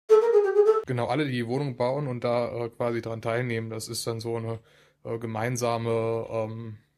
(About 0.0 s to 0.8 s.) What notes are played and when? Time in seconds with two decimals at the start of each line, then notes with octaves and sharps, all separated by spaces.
0.09 A4
0.21 A#4
0.32 G#4
0.43 G4
0.55 G#4
0.65 A4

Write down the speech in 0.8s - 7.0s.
Genau, alle, die die Wohnung bauen und da äh, quasi dran teilnehmen, das ist dann so eine äh, gemeinsame ähm,